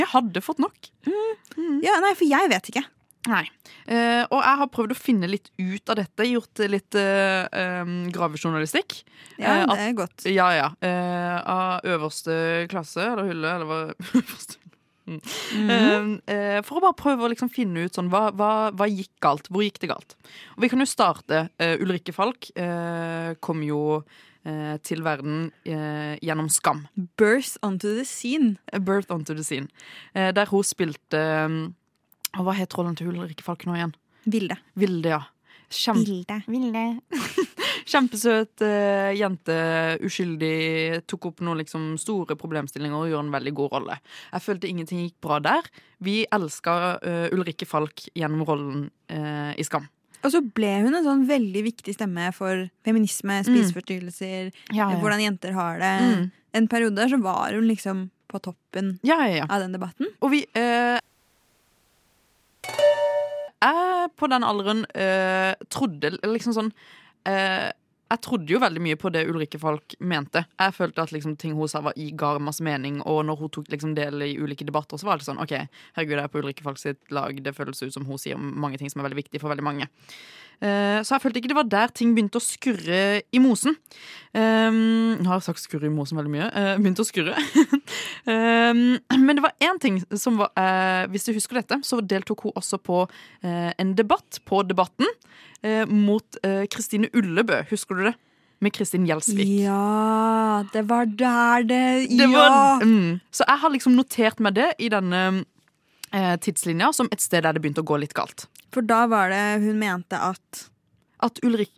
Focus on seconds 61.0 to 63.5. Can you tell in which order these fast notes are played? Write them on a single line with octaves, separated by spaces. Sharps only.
F#5 A5 A#5 D5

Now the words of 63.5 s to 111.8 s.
er på den alderen eh, trodde liksom sånn eh, Jeg trodde jo veldig mye på det Ulrikke Falk mente. Jeg følte at liksom, ting hun sa var i ga masse mening, og når hun tok liksom, del i ulike debatter, så var det sånn OK, herregud, jeg er på Ulrikke Falk sitt lag. Det føles ut som hun sier mange ting som er veldig viktig for veldig mange. Eh, så jeg følte ikke det var der ting begynte å skurre i mosen. Um, nå har jeg sagt skurre i mosen veldig mye. Uh, begynte å skurre. um, men det var én ting som var uh, Hvis du husker dette, så deltok hun også på uh, en debatt på Debatten eh, mot eh, Kristine Ullebø. Husker du det? med Kristin Gjelsvik. Ja, det var der det Det Ja! var, mm. Så jeg har liksom notert meg det i denne eh, tidslinja som et sted der det begynte å gå litt galt. For da var det hun mente at At, Ulrik,